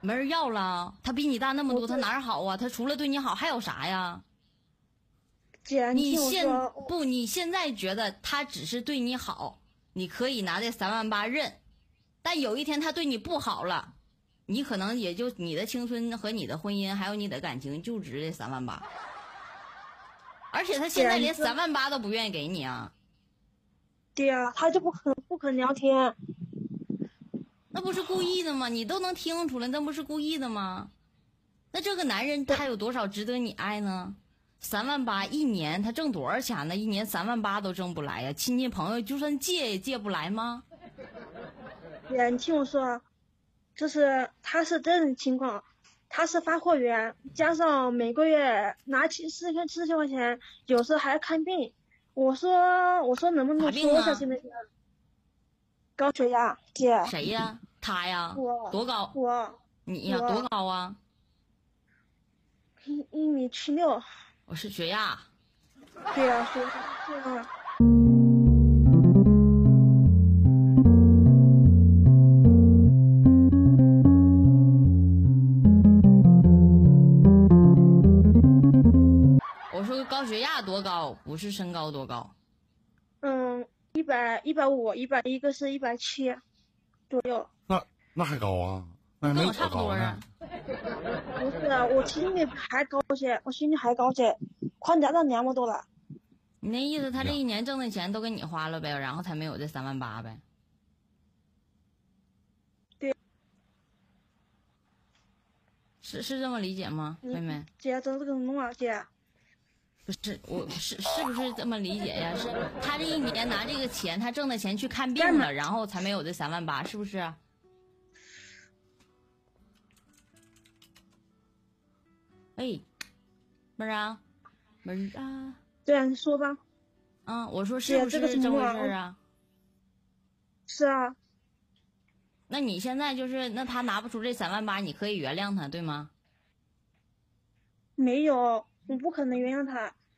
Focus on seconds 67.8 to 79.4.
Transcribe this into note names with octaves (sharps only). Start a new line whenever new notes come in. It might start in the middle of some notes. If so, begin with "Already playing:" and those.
Already playing: C#2 A#3
C3
C#2
C3
E3
F3
G3
C#2 G#3
C3
F2
C3
C4
F2 A#3
C3
F2
C3
F2 A#3
C3
F2 C4
C#4
C3
C4
F2 C#4
C3
F2
C3
F2 G#3
G#3
C3 G3
F3
E2 F3
C#3
E2 G3
F3
C#3
F3
E2 G3
G#3
A#3
C#3 C4
C#4
C4
E2 A#3
C4
C#3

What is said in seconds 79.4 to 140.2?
我说高血压多高？不是身高多高。嗯，一百一百五，一百一个是一百七左右。那那还高啊？那跟我差不多啊。不是，我心里还高些，我心里还高些，快拿到两万多了。你那意思，他这一年挣的钱都给你花了呗，然后才没有这三万八呗？是是这么理解吗，妹妹？姐，怎么这个弄啊，姐？不是，我是是不是这么理解呀？是他这一年拿这个钱，他挣的钱去看病了，然后才没有这三万八，是不是？哎，妹儿啊，妹儿啊，对啊，你说吧。嗯，我说是不是这么回事啊？是啊。那你现在就是，那他拿不出这三万八，你可以原谅他，对吗？没有，我不可能原谅他。